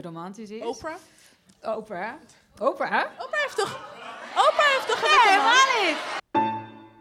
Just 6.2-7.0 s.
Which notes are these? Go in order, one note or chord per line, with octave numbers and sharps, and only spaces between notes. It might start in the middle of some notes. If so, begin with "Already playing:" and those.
A2 A5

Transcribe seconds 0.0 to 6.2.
romantisch is. Oprah? Oprah. Oprah? Oprah heeft toch... Oprah heeft toch een Nee, witte man? helemaal niet.